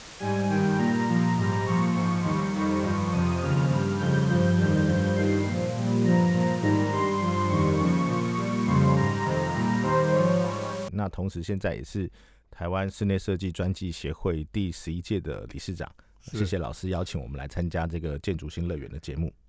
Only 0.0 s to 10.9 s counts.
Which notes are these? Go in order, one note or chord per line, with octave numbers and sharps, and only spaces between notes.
G#2 G3 G#5
G2 D#3 G3 G5
A#2 G3 A#5
A#2 F3
G#2 G3
A#2 F3 C#6
G#2 F3
D#2 D#3 G3 C#6
F2 D#3 G3
G2 F3
F2 C3 F3 D#6
D#2 C#3 F3 F6
G2 G3
F2 C#3 G3 G6
G2 F3
F2 D#3 G3
G2 F3
G2 D#3 G3 C7
A#2 F3
A#2 G3
G2 F3 A#5
A#2 F3
G#2 D#3 G3 A#5
G2 G3 C6
G2 F3
F2 D#3 G3 C#6
D#2 C#3 F3 C#6
A#2 F3
A#2 G3
F2 C#3 G3 C6
G#2 G3 A#5
F2 C3 D#3
A#2 G3
D#2 D#3 G3 C5
G#2 F3 C#5
G#2 G3